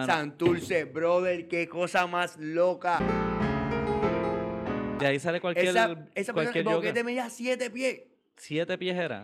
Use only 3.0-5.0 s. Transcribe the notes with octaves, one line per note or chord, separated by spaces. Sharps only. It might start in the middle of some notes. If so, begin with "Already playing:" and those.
Already playing: A#1 G#2 F3 G#3 C4 G4
A4
E1 D2 C#3
A#4
G#4
A2 F3 A3 C4 E4 A4
A#4
G#4
G#4
C#2 B2 G#3 B3 D4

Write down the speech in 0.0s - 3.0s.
Santurce, brother. Qué cosa más loca.